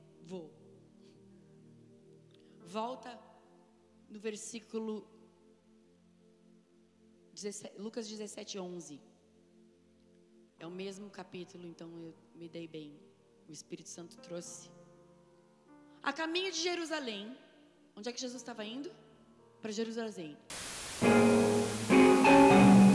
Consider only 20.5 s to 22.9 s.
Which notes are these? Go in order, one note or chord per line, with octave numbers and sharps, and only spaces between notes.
A2 G#3 A#3 G#4
G#3 C4 F#4 G#4
C#4 G4 G#5 A5
C2 B2 D3 G3 F#5 G#5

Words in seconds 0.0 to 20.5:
vou. Volta no versículo 17, Lucas 17, 11. É o mesmo capítulo, então eu me dei bem. O Espírito Santo trouxe. A caminho de Jerusalém. Onde é que Jesus estava indo? Para Jerusalém.